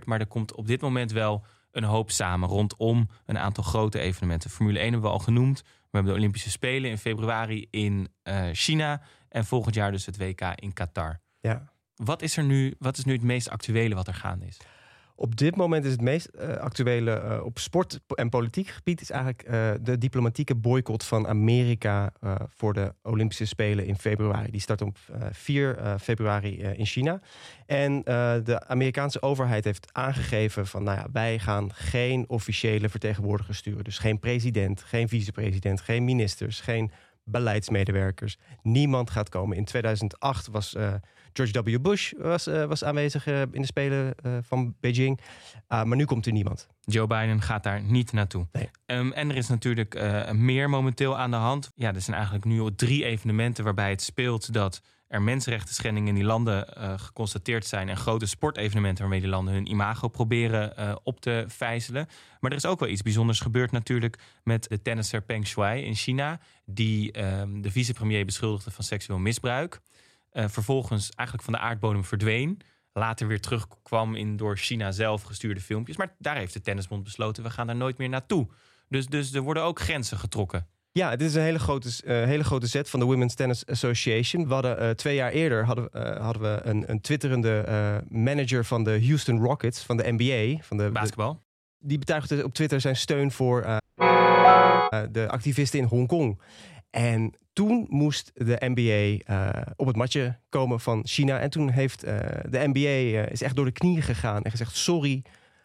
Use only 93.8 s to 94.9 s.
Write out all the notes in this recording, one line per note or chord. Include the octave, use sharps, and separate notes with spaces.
A#2 F3 F#3 G#4 B4 C#6
F#5 E6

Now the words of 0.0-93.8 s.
Maar er komt op dit moment wel een hoop samen rondom een aantal grote evenementen. Formule 1 hebben we al genoemd. We hebben de Olympische Spelen in februari in uh, China. En volgend jaar dus het WK in Qatar. Ja. Wat is er nu, wat is nu het meest actuele wat er gaande is? Op dit moment is het meest uh, actuele uh, op sport- en politiek gebied... is eigenlijk uh, de diplomatieke boycott van Amerika... voor de Olympische Spelen in februari. Die start op 4 februari in China. En de Amerikaanse overheid heeft aangegeven van... nou ja, wij gaan geen officiële vertegenwoordigers sturen. Dus geen president, geen vicepresident, geen ministers... geen beleidsmedewerkers. Niemand gaat komen. In 2008 was George W. Bush was, uh, was aanwezig uh, in de Spelen van Beijing. Ah, maar nu komt er niemand. Joe Biden gaat daar niet naartoe. Nee. Um, en er is natuurlijk meer momenteel aan de hand. Ja, er zijn eigenlijk nu al drie evenementen waarbij het speelt dat er mensenrechten schendingen in die landen uh, geconstateerd zijn en grote sportevenementen waarmee die landen hun imago proberen uh, op te vijzelen. Maar er is ook wel iets bijzonders gebeurd natuurlijk met de tennisser Peng Shuai in China, die uh, de vicepremier beschuldigde van seksueel misbruik. Uh, vervolgens eigenlijk van de aardbodem verdween. Later weer terugkwam in door China zelf gestuurde filmpjes. Maar daar heeft de tennisbond besloten, we gaan daar nooit meer naartoe. Dus, dus er worden ook grenzen getrokken. Ja, dit is een hele grote, uh, hele grote zet van de Women's Tennis Association. We hadden uh, twee jaar eerder hadden, uh, hadden we een, een twitterende manager van de Houston Rockets, van de NBA. Van de, Basketbal. De, die betuigde op Twitter zijn steun voor